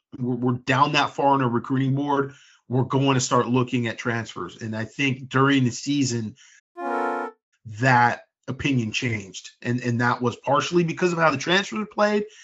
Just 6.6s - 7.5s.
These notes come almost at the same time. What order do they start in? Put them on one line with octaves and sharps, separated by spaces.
F4 C#4 B3 A#4 A4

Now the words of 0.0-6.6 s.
we're, we're down that far in our recruiting board, we're going to start looking at transfers. And I think during the season,